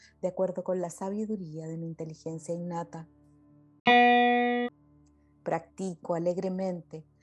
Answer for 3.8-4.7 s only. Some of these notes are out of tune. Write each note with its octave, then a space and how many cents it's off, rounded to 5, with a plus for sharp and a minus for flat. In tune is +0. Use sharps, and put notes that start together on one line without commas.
B3 -30